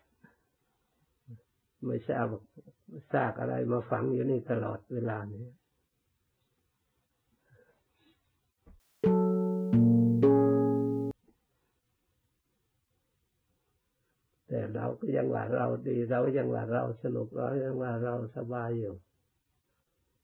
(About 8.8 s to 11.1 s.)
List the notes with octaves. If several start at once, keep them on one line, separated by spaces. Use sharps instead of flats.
F#3 A4
A#2 A#3
C#4 G#4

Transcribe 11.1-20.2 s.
แต่เราก็ยังว่าเราดี เรายังว่าเราสนุกเรายังว่าเราสบายอยู่